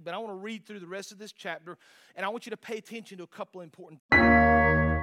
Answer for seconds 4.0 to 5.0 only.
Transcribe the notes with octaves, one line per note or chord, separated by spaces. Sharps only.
D#2 A#3 C#5 B6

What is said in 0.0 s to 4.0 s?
but I want to read through the rest of this chapter. And I want you to pay attention to a couple important